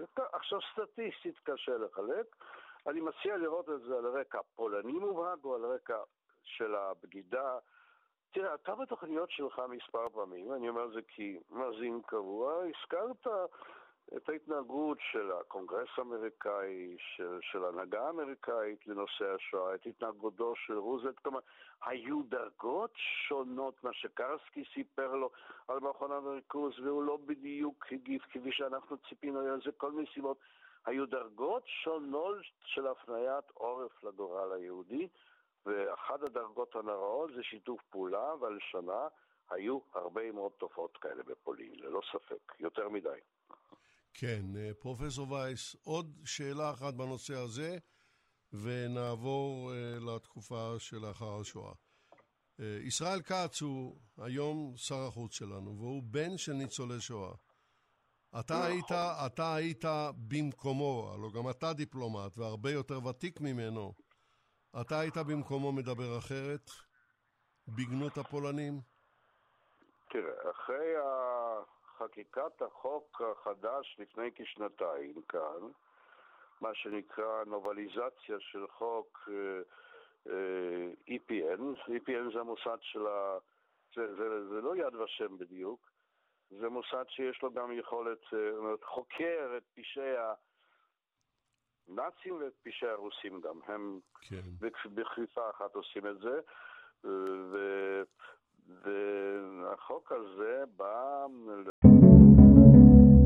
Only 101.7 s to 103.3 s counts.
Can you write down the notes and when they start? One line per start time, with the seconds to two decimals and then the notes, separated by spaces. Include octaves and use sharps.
101.84 C#3 G#3 B3
102.02 F#3 A3
102.11 C#2
102.20 G#3 B3
102.38 C#3 G#3 B3
102.56 A3 C#4
102.65 C#3
102.74 G#3 B3
102.92 C#2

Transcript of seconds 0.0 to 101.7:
עכשיו סטטיסטית קשה לחלק, אני מציע לראות את זה על רקע פולני מובהק או על רקע של הבגידה. תראה, אתה בתוכניות שלך מספר פעמים, אני אומר זה כי מאזין קבוע, הזכרת את ההתנהגות של הקונגרס האמריקאי, של, של ההנהגה האמריקאית לנושא השואה, את התנהגותו של רוזלט, כלומר, היו דרגות שונות, מה שקרסקי סיפר לו על מכונת הריכוז, והוא לא בדיוק הגיב כפי שאנחנו ציפינו, היה לזה כל מיני סיבות. היו דרגות שונות של הפניית עורף לגורל היהודי, ואחת הדרגות הנוראות זה שיתוף פעולה, והלשונה היו הרבה מאוד תופעות כאלה בפולין, ללא ספק, יותר מדי. כן, אה, פרופסור וייס, עוד שאלה אחת בנושא הזה, ונעבור uh, לתקופה שלאחר השואה. Uh, ישראל כץ הוא היום שר החוץ שלנו, והוא בן של ניצולי שואה. אתה נכון. היית, אתה היית במקומו, הלוא גם אתה דיפלומט והרבה יותר ותיק ממנו. אתה היית במקומו מדבר אחרת? בגנות הפולנים? תראה, אחרי. חקיקת החוק החדש לפני כשנתיים כאן, מה שנקרא נובליזציה של חוק אה, אה, EPN, EPN זה המוסד של ה... זה, זה, זה לא יד ושם בדיוק, זה מוסד שיש לו גם יכולת, אה, חוקר את פשעי הנאצים ואת פשעי הרוסים גם, הם כן. בכפיפה אחת עושים את זה, והחוק הזה בא